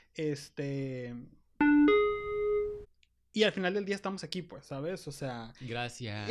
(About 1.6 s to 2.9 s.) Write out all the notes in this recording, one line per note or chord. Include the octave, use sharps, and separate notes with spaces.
D4
G#4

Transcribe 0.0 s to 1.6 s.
este...